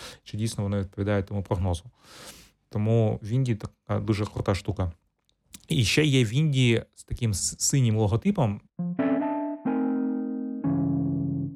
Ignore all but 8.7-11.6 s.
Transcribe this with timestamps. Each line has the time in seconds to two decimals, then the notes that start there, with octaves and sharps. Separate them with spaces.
8.79 F3
8.99 C4 C#4 A4 D5 E5
9.20 D4 D#5 E5 A5
9.65 A3 C4 D#4 A#4 G#5
10.64 C#2 G2 E3 C#4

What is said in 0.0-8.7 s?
чи дійсно воно відповідає тому прогнозу. Тому в Індії така дуже крута штука. І ще є в Індії з таким синім логотипом.